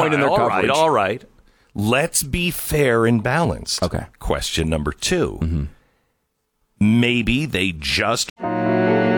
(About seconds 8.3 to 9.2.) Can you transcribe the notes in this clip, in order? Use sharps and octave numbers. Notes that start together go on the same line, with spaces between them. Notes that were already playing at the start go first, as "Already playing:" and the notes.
A#2 F#3 A#3 D#4 F4
E4 F#4
G4 A4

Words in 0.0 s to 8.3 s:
right, in their all coverage? right, all right. Let's be fair and balanced. Okay. Mm-hmm. Question number 2 Maybe they just